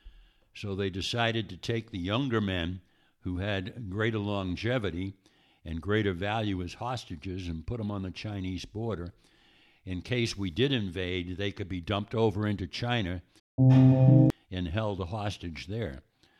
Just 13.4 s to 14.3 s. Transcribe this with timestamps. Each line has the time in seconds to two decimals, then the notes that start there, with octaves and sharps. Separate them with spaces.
13.58 C3
13.75 C3
13.91 C3
14.07 D#3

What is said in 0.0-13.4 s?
So they decided to take the younger men who had greater longevity and greater value as hostages and put them on the Chinese border. In case we did invade, they could be dumped over into China